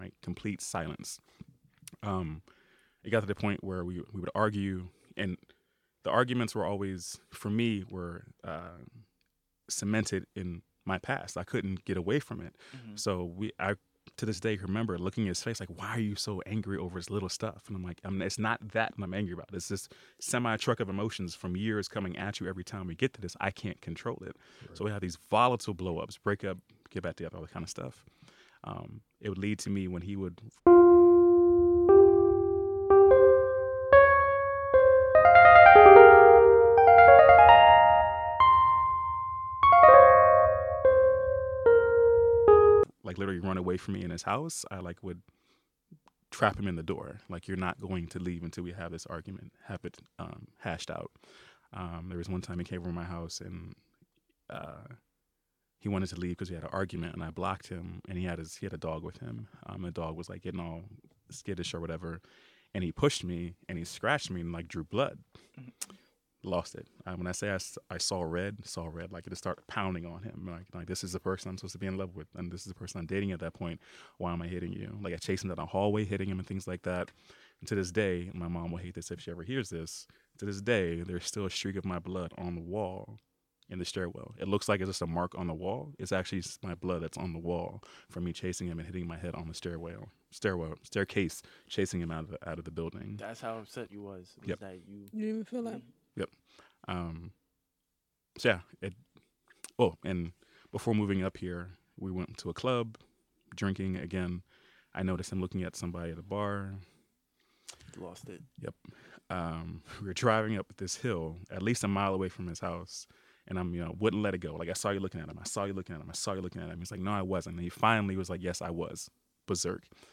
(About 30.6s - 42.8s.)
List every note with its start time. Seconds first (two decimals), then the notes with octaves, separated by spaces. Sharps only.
30.67 F4
31.89 G4
32.91 G4
33.11 C5
33.93 C#5
34.74 C5
35.15 D#5
35.25 F5
35.35 F5
35.45 D#5
35.55 F5
35.66 G5
35.76 G#4
35.86 G4
35.96 A#4
36.78 G5
36.87 F5
36.98 F5
37.08 C#5
37.19 D#5
37.29 F5
37.39 G#5
37.49 A#5
38.40 C6
39.63 C#6
39.72 F5
39.83 D#5
39.88 C5
39.94 C#5
40.85 C5
41.66 A#4
42.48 G#4